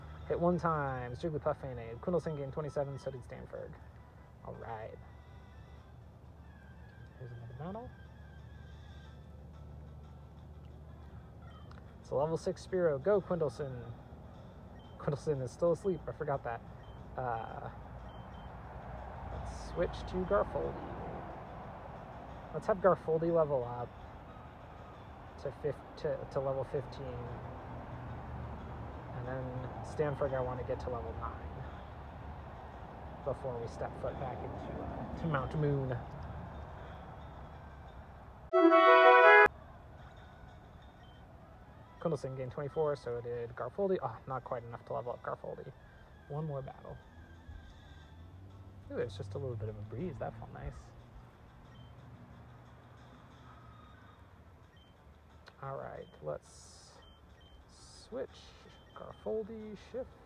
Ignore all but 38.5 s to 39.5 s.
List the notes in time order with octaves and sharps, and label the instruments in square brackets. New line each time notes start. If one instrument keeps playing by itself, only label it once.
[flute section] F#4 [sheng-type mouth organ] E5
[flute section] E4
[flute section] F#4 [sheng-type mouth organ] E5
[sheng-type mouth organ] B4
B4
[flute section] G#4 [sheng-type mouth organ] E5